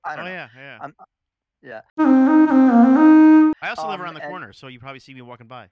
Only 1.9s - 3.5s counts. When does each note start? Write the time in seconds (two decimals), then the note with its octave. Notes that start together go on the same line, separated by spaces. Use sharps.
1.99 D#4
2.05 C4
2.28 D#4
2.46 D#4
2.51 C4
2.72 A#3
2.84 C4
2.97 D#4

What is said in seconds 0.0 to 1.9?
I don't oh know. yeah, yeah. I'm- yeah.